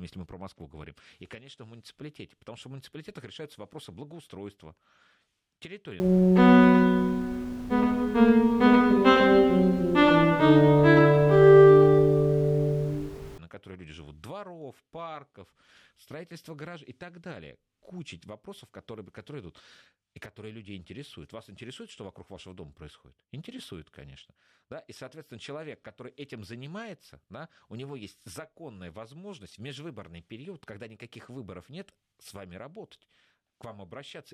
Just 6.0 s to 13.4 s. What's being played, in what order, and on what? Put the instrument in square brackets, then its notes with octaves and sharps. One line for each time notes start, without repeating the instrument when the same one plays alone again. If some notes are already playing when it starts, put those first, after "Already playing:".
Already playing: [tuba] F#3
[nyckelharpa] B3
[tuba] G#3 [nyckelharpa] B3
[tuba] A3 [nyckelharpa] A#3
[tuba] G#3 [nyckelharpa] B3
[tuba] G3
[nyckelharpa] C4
[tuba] G3
F#3
F3
[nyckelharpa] D4
[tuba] E3
[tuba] D3 [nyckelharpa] D#4
[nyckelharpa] E4
G4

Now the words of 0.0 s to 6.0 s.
если мы про Москву говорим. И, конечно, в муниципалитете. Потому что в муниципалитетах решаются вопросы благоустройства, территории,